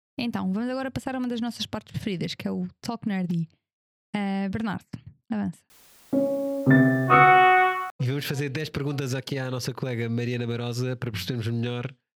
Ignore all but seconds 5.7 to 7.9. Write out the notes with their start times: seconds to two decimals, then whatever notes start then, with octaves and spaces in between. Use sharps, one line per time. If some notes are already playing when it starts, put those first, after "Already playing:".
6.13 C#4
6.66 C3 A6
7.10 F#4 D#6 E6 C#7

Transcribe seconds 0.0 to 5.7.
Então, vamos agora passar a uma das nossas partes preferidas, que é o Talk Nerdy. Ah, Bernardo, avança.